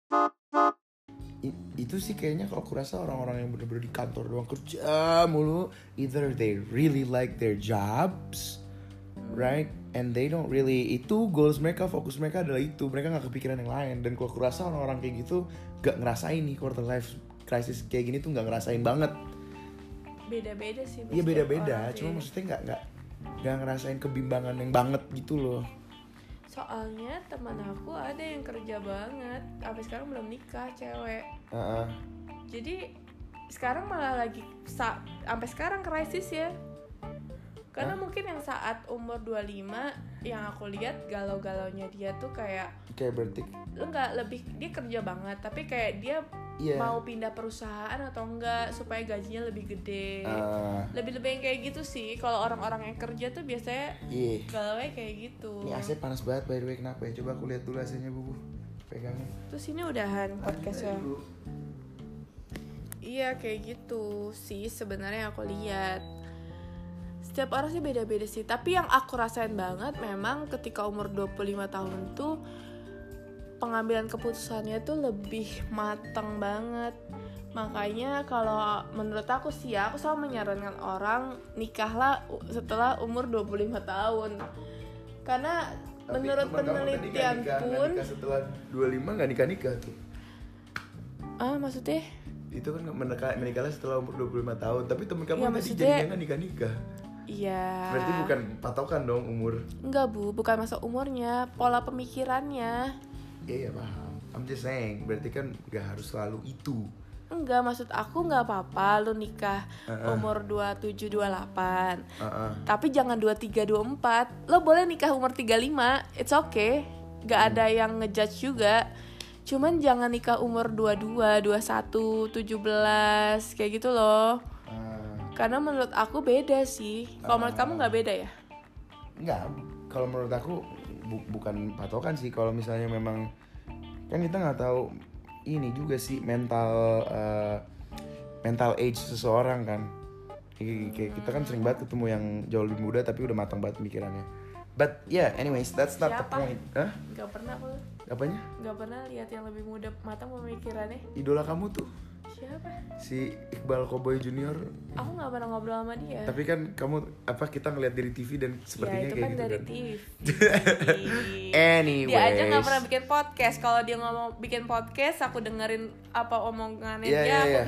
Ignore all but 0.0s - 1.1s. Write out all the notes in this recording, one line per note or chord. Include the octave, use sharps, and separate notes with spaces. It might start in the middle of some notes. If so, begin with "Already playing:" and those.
D4 F4 G#4
D4 F4 G#4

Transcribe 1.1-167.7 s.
itu sih kayaknya kalau aku rasa orang-orang yang bener-bener di kantor doang kerja mulu either they really like their jobs right? And they don't really itu goals mereka fokus mereka adalah itu. Mereka nggak kepikiran yang lain. Dan kalau aku rasa orang-orang kayak gitu gak ngerasain nih quarter life crisis kayak gini tuh nggak ngerasain banget. Beda-beda sih Iya beda-beda, cuma maksudnya nggak nggak nggak ngerasain kebimbangan yang banget gitu loh. Soalnya teman aku ada yang kerja banget, sampai sekarang belum nikah cewek. Heeh. Jadi sekarang malah lagi sa- sampai sekarang krisis ya. Karena mungkin yang saat umur 25 yang aku lihat galau-galaunya dia tuh kayak kayak berarti enggak lebih dia kerja banget tapi kayak dia Iya. mau pindah perusahaan atau enggak supaya gajinya lebih gede. Ah, lebih-lebih yang kayak gitu sih. Kalau orang-orang yang kerja tuh biasanya iya. galau kayak gitu. Ini AC panas banget by the way. Kenapa ya? Coba aku lihat dulu AC-nya bubu pegangin terus ini udahan podcastnya. iya kayak gitu sih sebenarnya aku lihat. Setiap orang sih beda-beda sih. Tapi yang aku rasain banget memang ketika umur 25 tahun tuh pengambilan keputusannya tuh lebih matang banget. Makanya kalau menurut aku sih ya aku selalu menyarankan orang nikahlah setelah umur 25 tahun. Karena menurut penelitian pun setelah 25 nggak nikah nikah tuh? Ah maksudnya? Itu kan menikah menikahnya setelah umur 25 tahun tapi temen kamu Iya, tadi maksudnya- nikah nikah iya. Berarti bukan patokan dong umur. Enggak bu bukan masa umurnya pola pemikirannya iya paham. I'm just saying berarti kan nggak harus selalu itu. Enggak maksud aku nggak apa-apa lu nikah Heeh. umur 27 28 Heeh. tapi jangan 23 24 lo boleh nikah umur 35 it's okay. Gak ada yang ngejudge juga. Cuman jangan nikah umur 22 21 17 kayak gitu loh. Ah, karena menurut aku beda sih. Kalau menurut kamu nggak beda ya? Nggak. Kalau menurut aku bu- bukan patokan sih kalau misalnya memang kan kita nggak tahu ini juga sih mental eh, mental age seseorang kan. Kayak kita kan sering banget ketemu yang jauh lebih muda tapi udah matang banget pemikirannya. But yeah anyways that's not the point. Hah? nggak pernah aku apanya? Nggak pernah lihat yang lebih muda matang pemikirannya. Idola kamu tuh siapa? Si Iqbal Koboy Junior. Aku nggak pernah ngobrol sama dia. Tapi kan kamu apa kita ngeliat dari TV dan sepertinya ya itu kayak kan gitu dari kan? TV anyways. Dia aja nggak pernah bikin podcast. Kalau dia ngomong bikin podcast aku dengerin apa omongannya Iya, dia iya, aku iya.